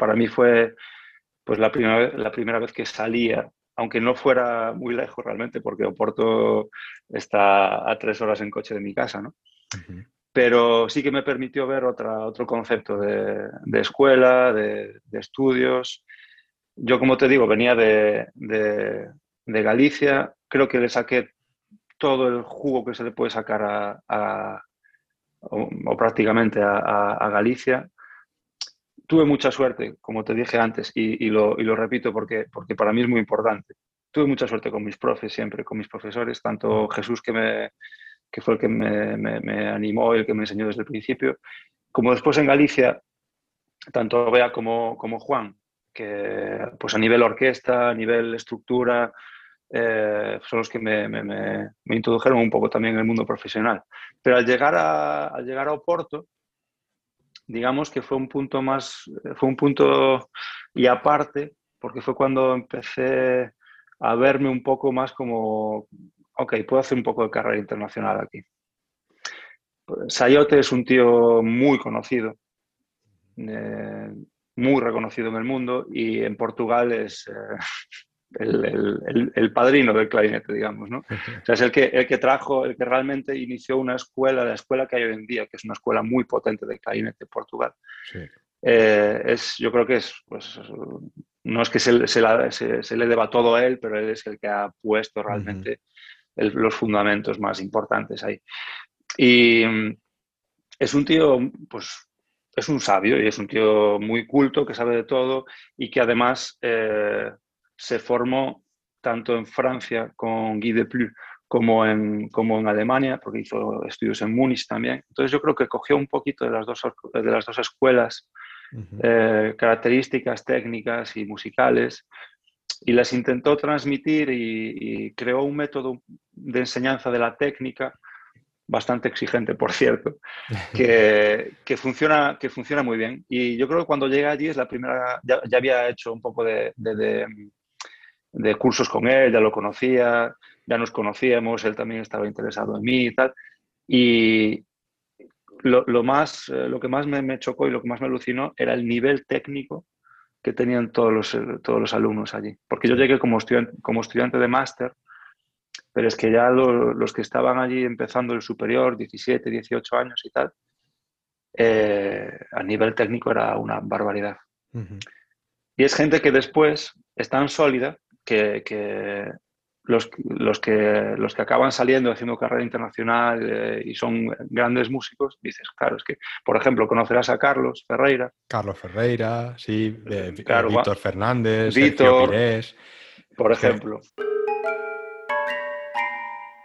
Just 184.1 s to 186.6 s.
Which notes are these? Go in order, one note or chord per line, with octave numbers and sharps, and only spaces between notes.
G#4 A4 G6
G#5
E5 F6 D7
D5 A5 B5 C#6 G#6 C#7
G6 A#6 B6 F7
G#5 A#5 B5 A#6 C7 D7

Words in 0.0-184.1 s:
Para mí fue pues, la, primera, la primera vez que salía, aunque no fuera muy lejos realmente, porque Oporto está a tres horas en coche de mi casa, ¿no? Pero sí que me permitió ver otra, otro concepto de, escuela, de, estudios. Yo, como te digo, venía de, Galicia, creo que le saqué todo el jugo que se le puede sacar a, o, prácticamente a, Galicia. Tuve mucha suerte, como te dije antes, y, lo, repito porque, porque para mí es muy importante. Tuve mucha suerte con mis profes siempre, con mis profesores, tanto Jesús que me, que fue el que me, animó y el que me enseñó desde el principio. Como después en Galicia, tanto Bea como, Juan, que pues a nivel orquesta, a nivel estructura, eh, son los que me, me, introdujeron un poco también en el mundo profesional. Pero al llegar a, al llegar a Oporto, digamos que fue un punto más, fue un punto y aparte, porque fue cuando empecé a verme un poco más como, ok, puedo hacer un poco de carrera internacional aquí. Sayote es un tío muy conocido, eh, muy reconocido en el mundo y en Portugal es eh, el, padrino del clarinete, digamos, ¿no? O sea, es el que, el que trajo, el que realmente inició una escuela, la escuela que hay hoy en día, que es una escuela muy potente de clarinete en Portugal. Eh, es, yo creo que es, pues, no es que se, se, le deba todo a él, pero él es el que ha puesto realmente los fundamentos más importantes ahí. Y mm, es un tío, pues, es un sabio y es un tío muy culto que sabe de todo y que además eh, se formó tanto en Francia con Guy Deplu como en, como en Alemania, porque hizo estudios en Múnich también. Entonces yo creo que cogió un poquito de las dos, de las dos escuelas, eh, características técnicas y musicales, y las intentó transmitir y, creó un método de enseñanza de la técnica bastante exigente, por cierto, que, que, funciona, que funciona muy bien. Y yo creo que cuando llegué allí es la primera, ya, había hecho un poco de, de, de, cursos con él, ya lo conocía, ya nos conocíamos, él también estaba interesado en mí y tal. Y lo, lo más, eh, lo que más me, me, chocó y lo que más me alucinó era el nivel técnico que tenían todos los, todos los alumnos allí. Porque yo llegué como estudiante, como estudiante de máster, pero es que ya los que estaban allí empezando el superior, 17, 18 años y tal, eh, a nivel técnico era una barbaridad. Y es gente que después es tan sólida que, que los, los, que, los que acaban saliendo haciendo carrera internacional eh, y son grandes músicos, dices, claro, es que, por ejemplo, conocerás a Carlos Ferreira. Carlos Ferreira, sí, eh, Víctor Fernández, Víctor, Pires, por ejemplo.